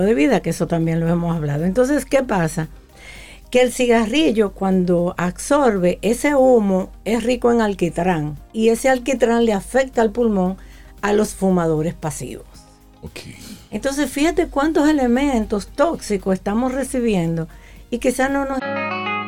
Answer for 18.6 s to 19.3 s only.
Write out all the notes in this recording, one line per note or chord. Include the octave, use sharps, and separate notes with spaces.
G#2 F#3 C#4
D#4
F#4
G#4